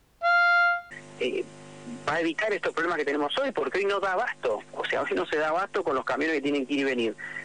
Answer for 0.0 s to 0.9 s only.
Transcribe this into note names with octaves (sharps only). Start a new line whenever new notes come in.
F5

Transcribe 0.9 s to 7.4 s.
eh, va a evitar estos problemas que tenemos hoy, porque hoy no da abasto, o sea, hoy no se da abasto con los camiones que tienen que ir y venir.